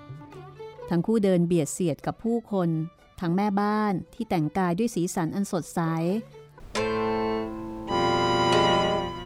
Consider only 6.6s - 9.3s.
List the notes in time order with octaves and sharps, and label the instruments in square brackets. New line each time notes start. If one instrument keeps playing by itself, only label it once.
[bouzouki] A2 C5 [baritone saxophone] A3
[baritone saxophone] F2 [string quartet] B2 F3 B5 [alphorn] G3
[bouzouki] G#3